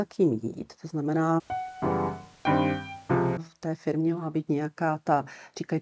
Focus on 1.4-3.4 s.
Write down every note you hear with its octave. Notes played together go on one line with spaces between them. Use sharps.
F#5
F#2 C#3 E3 G3 B3
G2 D#3 G3 C4 G5
C#2 C3 F3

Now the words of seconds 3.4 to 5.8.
v té firmě má být nějaká ta, říkají